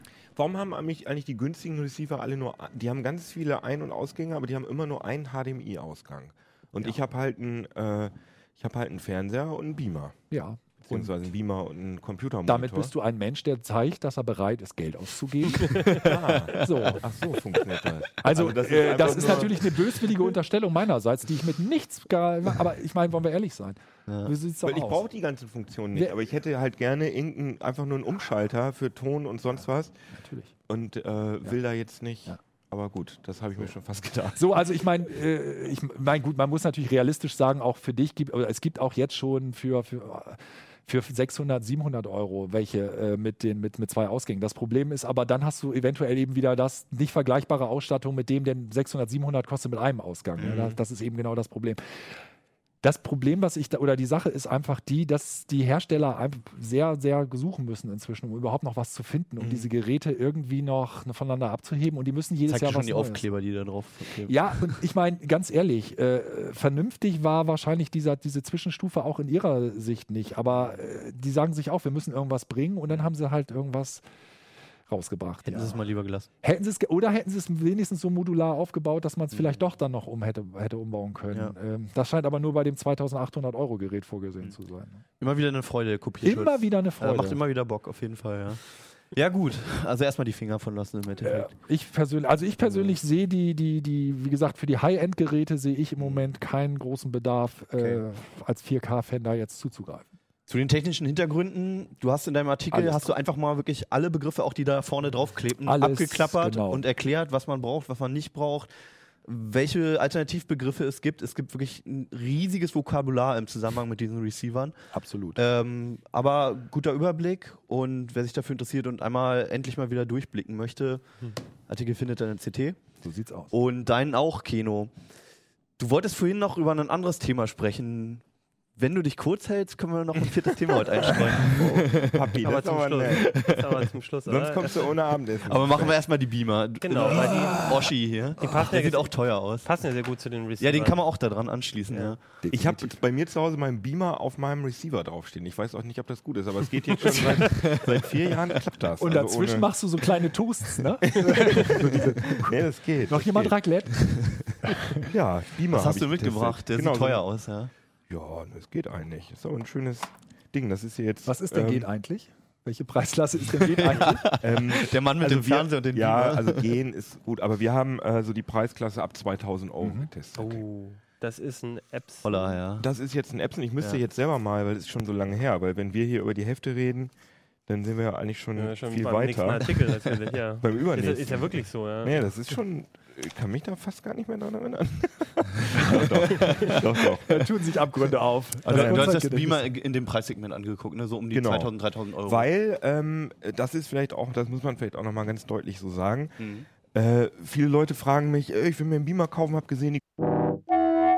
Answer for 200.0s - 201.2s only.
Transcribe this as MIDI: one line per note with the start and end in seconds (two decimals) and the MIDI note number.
200.18 200.50 43
200.18 200.50 47
200.18 200.50 51
200.70 201.15 64
200.70 201.15 78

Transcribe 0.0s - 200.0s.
Warum haben eigentlich, eigentlich die günstigen Receiver alle nur, die haben ganz viele Ein- und Ausgänge, aber die haben immer nur einen HDMI-Ausgang. Und ich habe halt einen, äh, ich habe halt einen Fernseher und einen Beamer. Ja. Beziehungsweise einen Beamer und einen Computermonitor. Damit bist du ein Mensch, der zeigt, dass er bereit ist, Geld auszugeben. so. Ach so, funktioniert das. Also, das ist äh, das ist natürlich eine böswillige Unterstellung meinerseits, die ich mit nichts. gar- Aber ich meine, wollen wir ehrlich sein? Doch Weil ich brauche die ganzen Funktionen nicht, aber ich hätte halt gerne einfach nur einen Umschalter für Ton und sonst was Natürlich. und äh, will da jetzt nicht. Ja. Aber gut, das habe ich mir schon fast gedacht. So, also ich meine, äh, ich mein, gut, man muss natürlich realistisch sagen, auch für dich gibt, es gibt auch jetzt schon für, für, für 600, 700 Euro welche äh, mit, den, mit, mit zwei Ausgängen. Das Problem ist aber, dann hast du eventuell eben wieder das nicht vergleichbare Ausstattung mit dem, der 600, 700 kostet mit einem Ausgang. Ja, das, das ist eben genau das Problem. Das Problem, was ich da, oder die Sache ist einfach die, dass die Hersteller einfach sehr, sehr suchen müssen inzwischen, um überhaupt noch was zu finden, um diese Geräte irgendwie noch voneinander abzuheben. Und die müssen jedes zeigt Jahr schon was die Neues. Aufkleber, die da drauf kleben. Ja, und ich meine, ganz ehrlich, äh, vernünftig war wahrscheinlich dieser, diese Zwischenstufe auch in ihrer Sicht nicht. Aber äh, die sagen sich auch, wir müssen irgendwas bringen und dann haben sie halt irgendwas rausgebracht. Hätten ja. sie es mal lieber gelassen. Hätten sie es oder hätten sie es wenigstens so modular aufgebaut, dass man es vielleicht doch dann noch um hätte, hätte umbauen können. Ja. Ähm, das scheint aber nur bei dem 2800 Euro Gerät vorgesehen zu sein. ne? Immer wieder eine Freude, Kopierschutz. Immer wieder eine Äh, Freude. macht immer wieder Bock, auf jeden Fall, ja. Ja, gut. Also erstmal die Finger von lassen im Ja, Endeffekt. ich persönlich, also ich persönlich sehe die, die, die, wie gesagt, für die High-End-Geräte sehe ich im Moment keinen großen Bedarf, Okay. äh, als 4K-Fan da jetzt zuzugreifen. Zu den technischen Hintergründen, du hast in deinem Artikel, Alles hast du einfach mal wirklich alle Begriffe, auch die da vorne draufklebten, Alles, abgeklappert genau. und erklärt, was man braucht, was man nicht braucht, welche Alternativbegriffe es gibt. Es gibt wirklich ein riesiges Vokabular im Zusammenhang mit diesen Receivern. Absolut. Ähm, aber guter Überblick und wer sich dafür interessiert und einmal endlich mal wieder durchblicken möchte, Artikel findet ihr in CT. So sieht's aus. Und deinen auch, Keno. Du wolltest vorhin noch über ein anderes Thema sprechen. Wenn du dich kurz hältst, können wir noch ein viertes Thema heute einstreuen. Papi, aber das zum aber. Das aber zum Schluss, Sonst oder? kommst du ohne Abendessen. Aber machen wir erstmal die Beamer. Genau, weil die- Oschi hier. Die passen Der ja sieht auch teuer aus. passen ja sehr gut zu den Receivern. Ja, den kann man auch da dran anschließen, ja. Ich habe bei mir zu Hause meinen Beamer auf meinem Receiver draufstehen. Ich weiß auch nicht, ob das gut ist, aber es geht jetzt schon seit, seit vier Jahren klappt das. Und Also dazwischen machst du so kleine Toasts, ne? Nee, das geht. Noch das jemand geht. Raclette? Ja, Beamer Was hab hast du mitgebracht? Der Genau, sieht so- teuer aus, ja. Ja, das geht eigentlich. Ist aber ein schönes Ding. Das ist hier jetzt. Was ist denn ähm, geht eigentlich? Welche Preisklasse ist denn geht eigentlich? Ähm, Der Mann mit dem wir- Fernseher und den Ja, Beamer. also gehen ist gut, aber wir haben äh, so die Preisklasse ab 2000 Euro Mhm. getestet. Oh, das ist ein Apps. Voller, ja. Das ist jetzt ein Epson. Ich müsste Ja. jetzt selber mal, weil es ist schon so lange her. Weil wenn wir hier über die Hälfte reden, dann sind wir ja eigentlich schon, Ja, schon viel beim weiter. Artikel natürlich, ja. Beim Ist, übernächsten. ist ja wirklich so, ja. Nee, das ist schon. Ich kann mich da fast gar nicht mehr daran erinnern. doch, doch, doch, doch. Da tun sich Abgründe auf. Also, du hast das. Beamer in dem Preissegment angeguckt, ne? so um die Genau. 2000, 3000 Euro. Weil, ähm, das ist vielleicht auch, das muss man vielleicht auch nochmal ganz deutlich so sagen. Mhm. Äh, viele Leute fragen mich, äh, ich will mir einen Beamer kaufen, habe gesehen, die